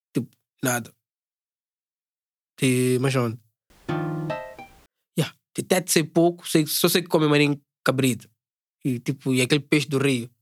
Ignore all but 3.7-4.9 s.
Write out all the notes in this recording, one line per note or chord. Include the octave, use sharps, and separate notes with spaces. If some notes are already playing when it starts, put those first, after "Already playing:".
D#3 F3 D4 F4
C5 D#5 E5 A5
G5